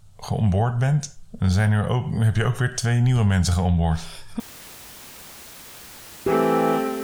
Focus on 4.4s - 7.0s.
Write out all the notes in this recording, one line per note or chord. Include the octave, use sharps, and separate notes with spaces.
E3 A3 C4 G4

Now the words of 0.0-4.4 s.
geonboard bent, zijn er ook, heb je ook weer twee nieuwe mensen geonboard.